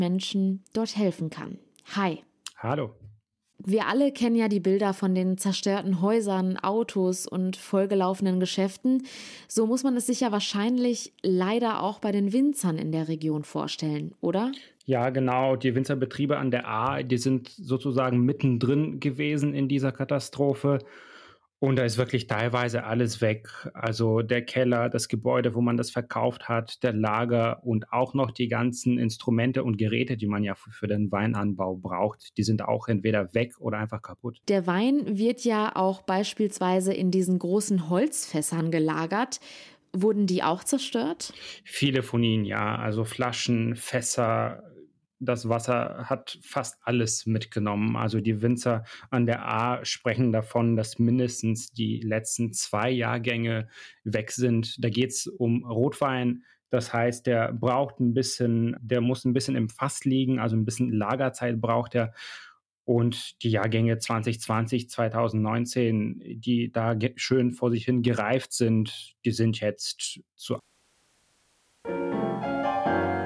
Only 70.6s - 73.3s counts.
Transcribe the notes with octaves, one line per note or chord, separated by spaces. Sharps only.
F3 C#4 A#4
C3 F3 G3 A3
C#4 F5 G#5
D5 G5 G#5 C6
F#2 E3 A#3 F#4 F5 G6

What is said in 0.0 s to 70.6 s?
Menschen dort helfen kann. Hi. Hallo. Wir alle kennen ja die Bilder von den zerstörten Häusern, Autos und vollgelaufenen Geschäften. So muss man es sich ja wahrscheinlich leider auch bei den Winzern in der Region vorstellen, oder? Ja, genau. Die Winzerbetriebe an der A, die sind sozusagen mittendrin gewesen in dieser Katastrophe. Und da ist wirklich teilweise alles weg. Also der Keller, das Gebäude, wo man das verkauft hat, der Lager und auch noch die ganzen Instrumente und Geräte, die man ja für den Weinanbau braucht, die sind auch entweder weg oder einfach kaputt. Der Wein wird ja auch beispielsweise in diesen großen Holzfässern gelagert. Wurden die auch zerstört? Viele von ihnen, ja. Also Flaschen, Fässer, das Wasser hat fast alles mitgenommen. Also die Winzer an der A sprechen davon, dass mindestens die letzten zwei Jahrgänge weg sind. Da geht's um Rotwein. Das heißt, der braucht ein bisschen, der muss ein bisschen im Fass liegen, also ein bisschen Lagerzeit braucht er. Und die Jahrgänge 2020, 2019, die da schön vor sich hin gereift sind, die sind jetzt zu